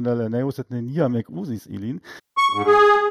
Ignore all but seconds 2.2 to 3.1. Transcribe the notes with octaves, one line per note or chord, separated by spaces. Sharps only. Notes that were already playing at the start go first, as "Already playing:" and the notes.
C#6
G#2
G#4